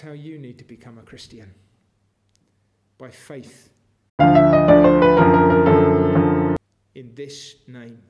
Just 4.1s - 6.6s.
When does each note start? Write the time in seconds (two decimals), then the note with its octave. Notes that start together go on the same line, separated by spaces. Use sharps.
4.19 D2 D3 F3 F5
4.35 E5
4.53 D#5
4.68 D2 D3 F3 D5
4.84 C5
5.02 B4
5.17 F#2 D3 F3 A#4
5.34 A#4
5.50 A#4
5.66 F#2 D3 F3 A4
6.15 F#2 D3 F3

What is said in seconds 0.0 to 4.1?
how you need to become a Christian by faith